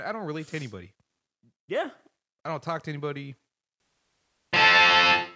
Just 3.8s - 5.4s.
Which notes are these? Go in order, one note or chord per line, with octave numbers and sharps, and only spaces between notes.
F3 A4